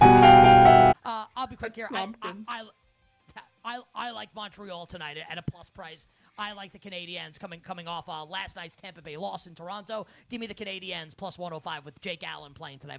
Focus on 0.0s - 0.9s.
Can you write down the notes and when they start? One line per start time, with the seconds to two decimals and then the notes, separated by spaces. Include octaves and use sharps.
0.01 B2 G3 F#5 G#5
0.22 F5 G5
0.44 F5 G5
0.65 E5 F#5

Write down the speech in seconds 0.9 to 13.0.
Uh, I'll be quick here. I, I, I, I, I like Montreal tonight at a plus price. I like the Canadiens coming coming off uh, last night's Tampa Bay loss in Toronto. Give me the Canadiens plus 105 with Jake Allen playing tonight.